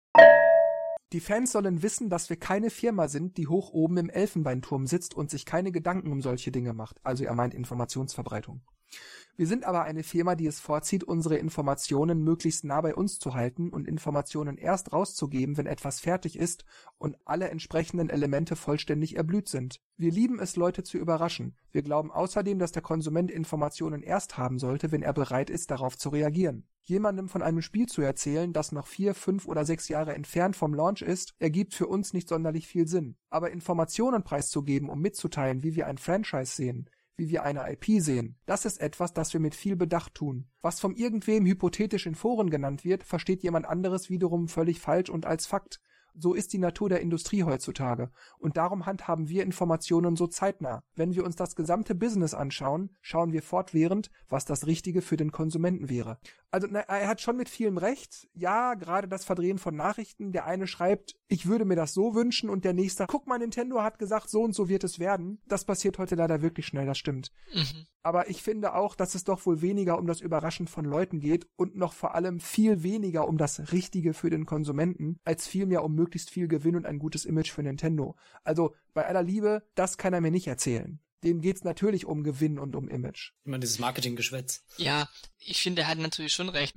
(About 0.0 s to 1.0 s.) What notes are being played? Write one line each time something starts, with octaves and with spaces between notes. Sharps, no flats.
D5 E5 A#5